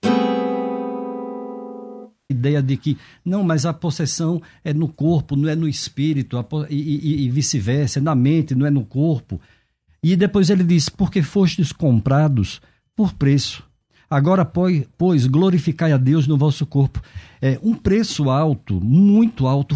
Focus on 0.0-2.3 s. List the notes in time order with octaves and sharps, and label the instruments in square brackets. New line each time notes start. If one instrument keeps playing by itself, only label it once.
[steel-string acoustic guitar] G3 A3 B3 C4 G#4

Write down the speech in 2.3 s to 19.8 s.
ideia de que, não, mas a possessão é no corpo, não é no espírito, e, e, e vice-versa, é na mente, não é no corpo. E depois ele diz: Porque fostes comprados por preço. Agora, pois, glorificai a Deus no vosso corpo. É, um preço alto, muito alto,